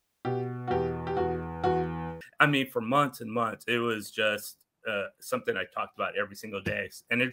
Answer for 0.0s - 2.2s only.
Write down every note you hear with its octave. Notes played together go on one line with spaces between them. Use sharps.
B2 G4
F#4
E2 G4
G4
E2 F#4
E2 F#4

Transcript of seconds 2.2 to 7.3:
I mean, for months and months, it was just uh, something I talked about every single day, and it